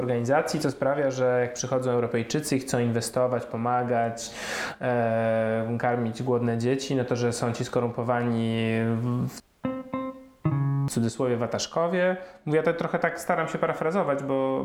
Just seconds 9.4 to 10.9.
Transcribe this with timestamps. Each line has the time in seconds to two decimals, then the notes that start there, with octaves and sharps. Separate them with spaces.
9.65 C4
9.94 C4
10.45 D#3
10.51 C#3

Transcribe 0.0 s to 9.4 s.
organizacji, co sprawia, że jak przychodzą Europejczycy i chcą inwestować, pomagać, e, karmić głodne dzieci, no to, że są ci skorumpowani w